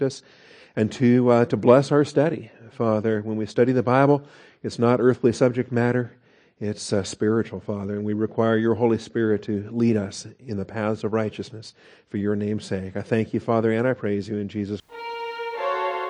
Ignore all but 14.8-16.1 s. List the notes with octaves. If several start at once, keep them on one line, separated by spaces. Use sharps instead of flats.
A#4
F#4 A4 C5 C#5 F5